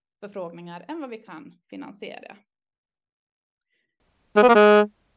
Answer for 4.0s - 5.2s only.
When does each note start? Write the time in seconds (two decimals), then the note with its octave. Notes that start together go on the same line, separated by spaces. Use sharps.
4.37 G#3
4.43 B3
4.49 A#3
4.55 G#3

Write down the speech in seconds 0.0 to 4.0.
förfrågningar än vad vi kan finansiera.